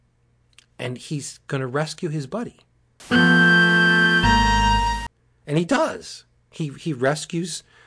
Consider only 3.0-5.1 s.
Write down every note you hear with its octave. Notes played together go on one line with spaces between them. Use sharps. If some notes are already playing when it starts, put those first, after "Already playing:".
F3 A3 B3 G6
G#1 A#3 A#5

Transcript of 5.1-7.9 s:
And he does. He, he rescues